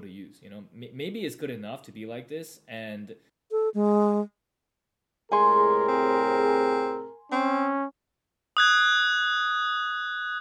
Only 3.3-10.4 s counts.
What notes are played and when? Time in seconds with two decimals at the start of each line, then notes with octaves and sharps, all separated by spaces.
3.51 A4
3.74 G#3
5.32 A2 C3 G#3 G#4 A#4 G#5 C6
5.88 C4
7.32 C4 C#4
8.57 D#6 F#6 G#6